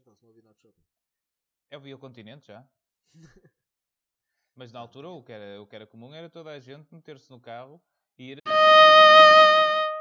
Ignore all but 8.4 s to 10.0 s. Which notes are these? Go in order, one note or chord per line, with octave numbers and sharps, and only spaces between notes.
D#5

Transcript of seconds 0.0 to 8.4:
então, se não havia Norte Shopping? Eu vi o continente já. Mas na altura o que, era, o que era comum era toda a gente meter-se no carro e ir